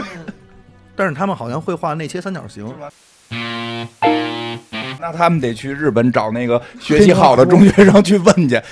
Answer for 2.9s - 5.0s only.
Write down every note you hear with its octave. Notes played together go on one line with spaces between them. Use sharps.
A#2
A#2 D#4 A#4 F5 A5
A2
C3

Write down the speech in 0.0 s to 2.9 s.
但是他们好像会画内切三角形是，吧？